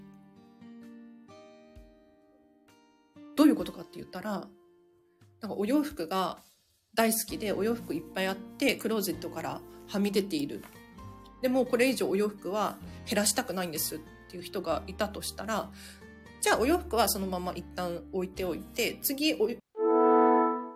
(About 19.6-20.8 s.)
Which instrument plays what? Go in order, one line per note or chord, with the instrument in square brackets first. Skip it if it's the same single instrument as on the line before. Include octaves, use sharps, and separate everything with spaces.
[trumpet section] B3 E4 A4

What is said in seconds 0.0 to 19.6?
どういうことかって言ったら、なんかお洋服が大好きでお洋服いっぱいあってクローゼットからはみ出ている。でもこれ以上お洋服は減らしたくないんですっていう人がいたとしたら、じゃあお洋服はそのまま一旦置いておいて、次